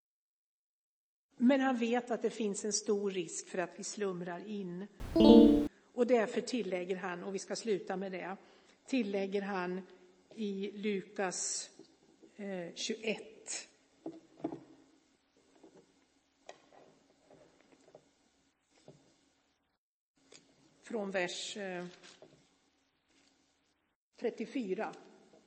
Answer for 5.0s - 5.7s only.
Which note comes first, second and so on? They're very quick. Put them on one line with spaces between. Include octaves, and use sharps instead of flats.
E4 A3 D4 A#3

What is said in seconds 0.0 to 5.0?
Men han vet att det finns en stor risk för att vi slumrar in.